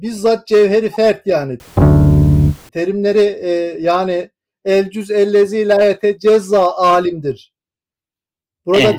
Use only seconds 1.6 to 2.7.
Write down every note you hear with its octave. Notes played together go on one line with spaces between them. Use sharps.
F#1 D2